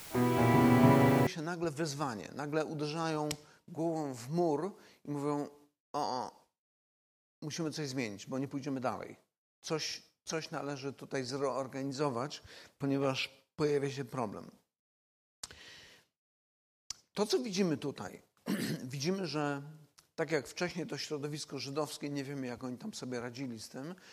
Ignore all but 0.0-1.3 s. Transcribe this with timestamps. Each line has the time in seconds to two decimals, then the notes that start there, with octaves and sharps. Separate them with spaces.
0.14 B2 E3 B3 E4 G4
0.37 A#2
0.54 C#3
0.60 B2
0.83 C#3
1.06 B2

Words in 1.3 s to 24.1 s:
się nagle wyzwanie, nagle uderzają głową w mur i mówią: O, o musimy coś zmienić, bo nie pójdziemy dalej. Coś coś należy tutaj zreorganizować, ponieważ pojawia się problem. To, co widzimy tutaj, widzimy, że tak jak wcześniej to środowisko żydowskie, nie wiemy, jak oni tam sobie radzili z tym,